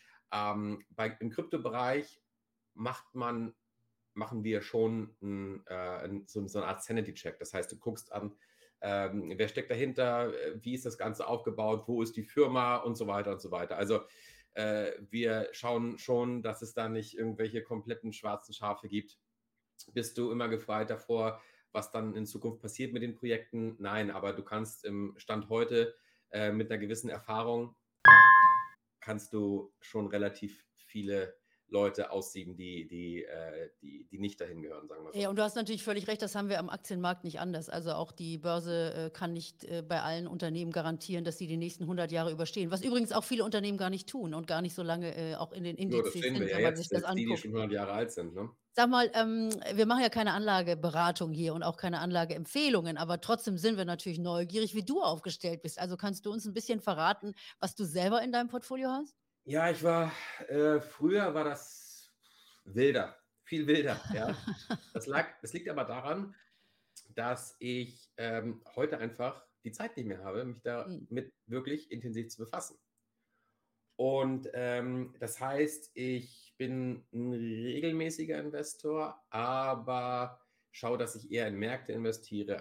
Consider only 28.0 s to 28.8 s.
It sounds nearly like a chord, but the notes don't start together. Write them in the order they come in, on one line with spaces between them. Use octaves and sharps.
G#6 C6 A6